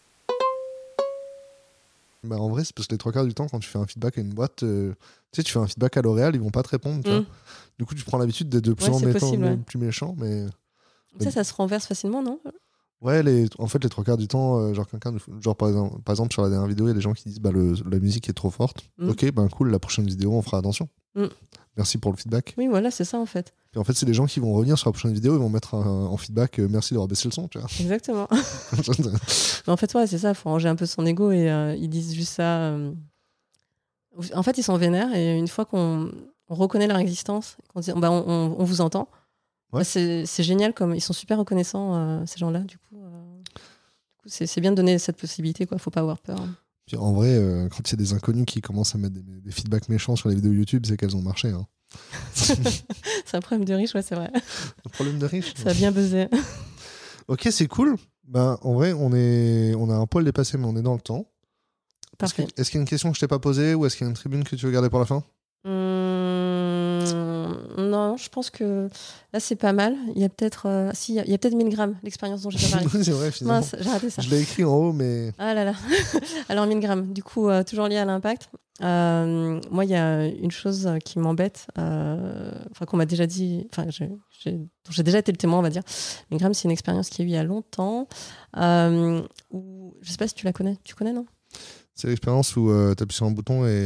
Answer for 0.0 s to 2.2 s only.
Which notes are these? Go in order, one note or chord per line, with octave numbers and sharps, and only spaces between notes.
B4
C5
C#5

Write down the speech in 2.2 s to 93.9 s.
Bah, en vrai, c'est parce que les trois quarts du temps, quand tu fais un feedback à une boîte, euh, tu sais, tu fais un feedback à L'Oréal, ils vont pas te répondre, tu Mm. vois. Du coup, tu prends l'habitude d'être de plus Ouais, en c'est mettant possible, ouais. plus méchant, mais. Ça, ça se renverse facilement, non? Ouais, les, en fait, les trois quarts du temps, euh, genre, quelqu'un, genre par exemple, par exemple, sur la dernière vidéo, il y a des gens qui disent bah, le, la musique est trop forte. Mm. Ok, ben cool, la prochaine vidéo, on fera attention. Mm. Merci pour le feedback. Oui, voilà, c'est ça en fait. Et en fait, c'est des gens qui vont revenir sur la prochaine vidéo, ils vont mettre un- en feedback euh, merci d'avoir baissé le son, tu vois. Exactement. Mais en fait, ouais, c'est ça, il faut ranger un peu son ego et euh, ils disent juste ça. En fait, ils sont vénères et une fois qu'on on reconnaît leur existence, qu'on dit bah, on, on- on vous entend, Ouais. bah, c'est génial, comme ils sont super reconnaissants, euh, ces gens-là. Du coup, euh, c'est bien de donner cette possibilité, quoi. Faut pas avoir peur. Puis en vrai, euh, quand il y a des inconnus qui commencent à mettre des, des feedbacks méchants sur les vidéos YouTube, c'est qu'elles ont marché. Hein. c'est un problème de riche, ouais, c'est vrai. Un problème de riche. Ça a bien buzzé. Ok, c'est cool. Ben, en vrai, on, est, on a un poil dépassé, mais on est dans le temps. Parfait. Est-ce qu'il y a une question que je t'ai pas posée ou est-ce qu'il y a une tribune que tu veux garder pour la fin? Hum, non, je pense que là, c'est pas mal. Il y a peut-être euh, si, il y a, peut-être 1000 grammes, l'expérience dont j'ai pas parlé. C'est vrai, finalement. Mince, j'ai raté ça. Je l'ai écrit en haut, mais Ah là là. Alors 1000 grammes. Du coup, euh, toujours lié à l'impact. Euh, moi, il y a une chose qui m'embête, enfin qu'on m'a déjà dit, enfin j'ai déjà été le témoin, on va dire. Ingram, c'est une expérience qui a eu il y a longtemps. Où, je sais pas si tu la connais. Tu connais, non? C'est l'expérience où euh, tu appuies sur un bouton et.